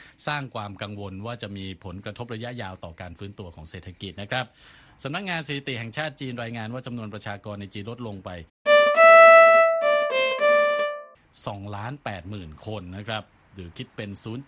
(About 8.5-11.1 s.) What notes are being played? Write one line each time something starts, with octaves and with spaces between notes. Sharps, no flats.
D5
E5
D5
C5
D5